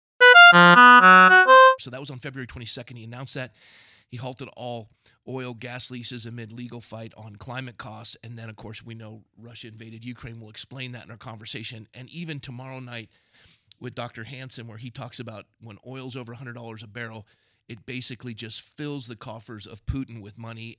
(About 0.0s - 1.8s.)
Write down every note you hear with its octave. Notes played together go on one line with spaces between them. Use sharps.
B4
F5
F3
B3
F#3
F#4
C5